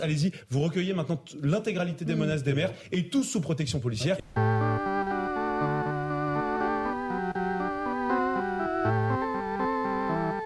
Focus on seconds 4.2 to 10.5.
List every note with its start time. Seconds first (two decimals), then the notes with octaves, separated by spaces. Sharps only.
4.36 A2 G4
4.61 D4
4.86 G3
5.07 G4
5.10 D4 F#4
5.36 A3
5.61 D3
5.86 D3
6.10 D4
6.36 A3
6.60 D4 G4
6.85 B3
7.10 F#3
7.35 F#3 G4
7.60 D4
7.86 B3
8.10 C4 F#4
8.36 G3
8.59 E4
8.85 A2 G4
9.10 C4
9.22 A4
9.34 G3
9.59 C4 A4
9.84 G3
10.09 E3